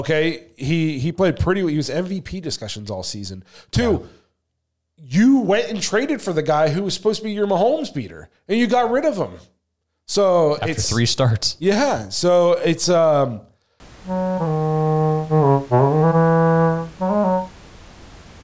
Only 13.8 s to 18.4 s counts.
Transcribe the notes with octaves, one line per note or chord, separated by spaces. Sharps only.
F#3
E3
D#3
D#3
C#3
B2
C#3
D#3
E3
E3
F#3
G#3
F#3